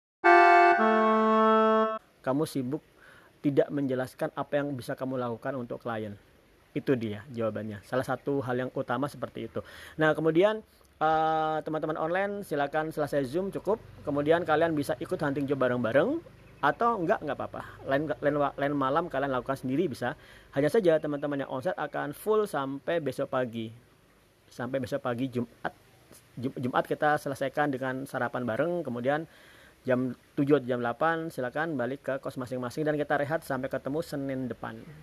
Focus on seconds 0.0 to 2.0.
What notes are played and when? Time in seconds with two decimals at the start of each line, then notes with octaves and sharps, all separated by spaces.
0.24 F4 G4 F#5 A5
0.79 A3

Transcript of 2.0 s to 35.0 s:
kamu sibuk tidak menjelaskan apa yang bisa kamu lakukan untuk klien. Itu dia jawabannya. Salah satu hal yang utama seperti itu. Nah, kemudian eh, teman-teman online silakan selesai Zoom cukup. Kemudian kalian bisa ikut hunting job bareng-bareng atau enggak enggak apa-apa. Lain, lain lain malam kalian lakukan sendiri bisa. Hanya saja teman-teman yang onsite akan full sampai besok pagi. Sampai besok pagi Jumat. Jumat kita selesaikan dengan sarapan bareng, kemudian jam 7 atau jam 8 silakan balik ke kos masing-masing dan kita rehat sampai ketemu Senin depan.